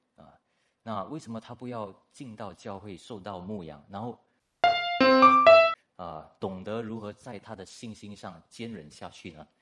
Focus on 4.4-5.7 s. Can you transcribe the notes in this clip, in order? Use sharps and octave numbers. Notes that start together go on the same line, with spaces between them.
F5
C4
D6
E5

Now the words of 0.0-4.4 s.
啊，那为什么他不要进到教会受到牧养，然后